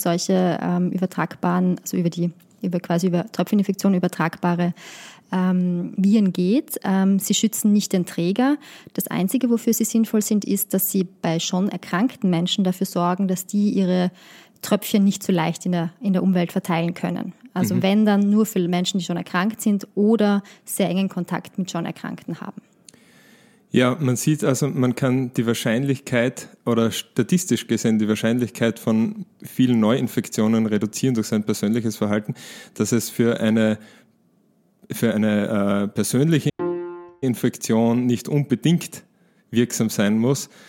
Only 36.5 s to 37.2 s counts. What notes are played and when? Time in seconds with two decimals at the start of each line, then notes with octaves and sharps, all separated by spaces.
36.59 F3